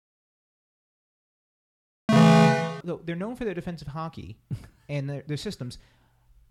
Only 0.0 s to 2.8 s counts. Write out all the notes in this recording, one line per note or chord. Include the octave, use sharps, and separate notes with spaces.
C#3 E3 A3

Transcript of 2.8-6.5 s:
Though they're known for their defensive hockey and their, their systems.